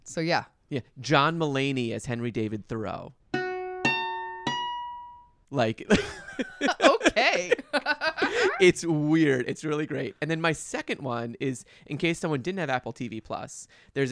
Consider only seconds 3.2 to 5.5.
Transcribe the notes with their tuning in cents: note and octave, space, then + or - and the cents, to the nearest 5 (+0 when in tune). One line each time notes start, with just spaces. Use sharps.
F#4 -5
A#5 -45
B5 -35